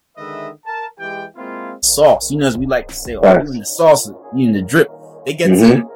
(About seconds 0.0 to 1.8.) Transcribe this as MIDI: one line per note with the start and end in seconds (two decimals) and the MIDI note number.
0.18 0.49 50
0.18 0.49 51
0.18 0.49 56
0.18 0.49 71
0.18 0.49 75
0.18 0.49 76
0.66 0.86 70
0.66 0.86 81
0.99 1.26 52
0.99 1.26 56
0.99 1.26 67
0.99 1.26 79
1.37 1.74 56
1.37 1.74 58
1.37 1.74 60
1.37 1.74 64
1.37 1.74 65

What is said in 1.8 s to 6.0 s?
sauce. You know, as we like to say, oh, right. in the sauce, you in the drip. They get mm-hmm. to